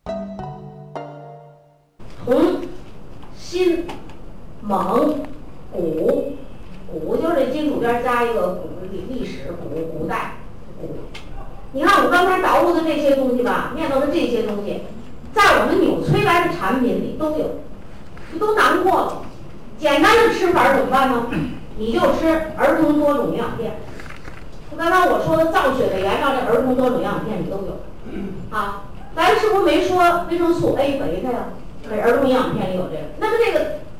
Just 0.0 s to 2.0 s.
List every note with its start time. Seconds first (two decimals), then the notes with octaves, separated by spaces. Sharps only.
0.06 G3 B3 D#4 E5
0.39 D3 F#4 B5
0.95 D4 A#4 F5